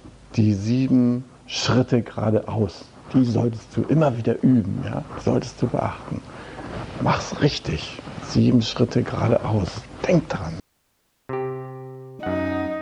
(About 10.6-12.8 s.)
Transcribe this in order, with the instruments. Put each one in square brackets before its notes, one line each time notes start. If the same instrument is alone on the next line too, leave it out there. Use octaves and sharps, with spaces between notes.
[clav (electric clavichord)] C3 G4
[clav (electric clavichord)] F#2 F#5 [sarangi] D#4